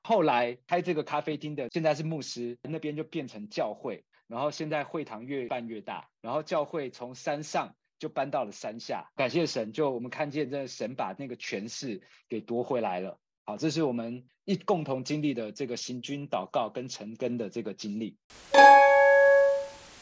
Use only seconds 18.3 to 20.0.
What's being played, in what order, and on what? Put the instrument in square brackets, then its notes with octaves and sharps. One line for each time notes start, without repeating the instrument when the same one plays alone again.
[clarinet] C#5 [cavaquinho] G#5 A5